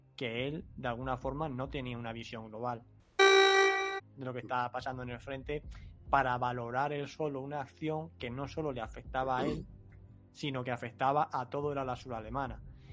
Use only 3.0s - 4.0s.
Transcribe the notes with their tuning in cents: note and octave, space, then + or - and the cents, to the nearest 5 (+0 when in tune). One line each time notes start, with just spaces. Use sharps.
G4 -15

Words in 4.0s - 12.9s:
de lo que estaba pasando en el frente para valorar él solo una acción que no solo le afectaba a él, sino que afectaba a toda la sur alemana.